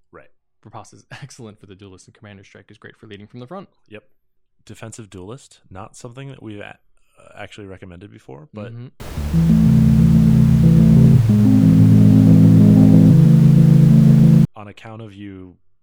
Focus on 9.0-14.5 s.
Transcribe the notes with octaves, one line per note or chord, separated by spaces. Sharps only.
D2
E3
A3
C3
D2
E3
A3
C3
D2
E3
A3
C3
A2
G#3
C4
E3
A2
G#3
C4
E3
A2
G#3
C4
E3
C#3
A3
C#3
E3
C#3
A3
C#3
E3